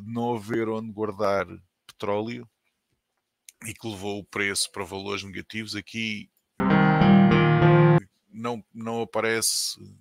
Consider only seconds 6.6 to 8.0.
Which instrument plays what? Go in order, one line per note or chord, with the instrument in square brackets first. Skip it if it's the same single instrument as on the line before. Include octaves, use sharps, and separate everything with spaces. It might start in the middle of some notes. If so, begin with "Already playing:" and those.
Already playing: [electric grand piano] C2 C3 G#3 [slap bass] G3
[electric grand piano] D#3
[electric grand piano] A#2 [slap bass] G3
[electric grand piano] A#2 [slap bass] D#3
[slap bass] D#3 [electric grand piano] F3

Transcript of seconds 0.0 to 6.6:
não haver onde guardar petróleo, e que levou o preço para valores negativos. Aqui